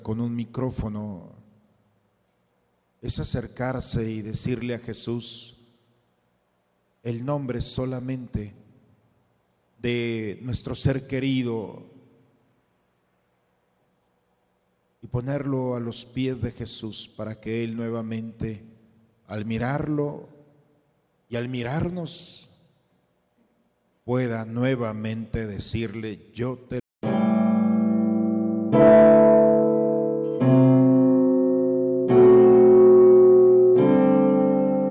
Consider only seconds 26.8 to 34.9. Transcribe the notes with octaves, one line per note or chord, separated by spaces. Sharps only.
A2 E3 G3
D3 A3 E4 B4 E5
C3 F#3 C4
B2 F#3 A3 C4 F#4
D2 D3 G3 C4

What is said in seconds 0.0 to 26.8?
con un micrófono es acercarse y decirle a Jesús el nombre solamente de nuestro ser querido y ponerlo a los pies de Jesús para que Él nuevamente, al mirarlo y al mirarnos, pueda nuevamente decirle, yo te